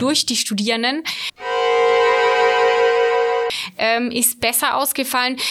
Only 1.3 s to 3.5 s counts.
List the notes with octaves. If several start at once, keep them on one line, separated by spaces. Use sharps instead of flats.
G#4 A#4 C5 F#5 B5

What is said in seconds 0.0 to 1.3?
durch die Studierenden